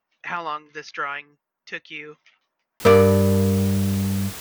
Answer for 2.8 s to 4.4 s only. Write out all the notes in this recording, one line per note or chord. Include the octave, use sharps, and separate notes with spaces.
G2 A#4 D5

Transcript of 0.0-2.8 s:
how long this drawing took you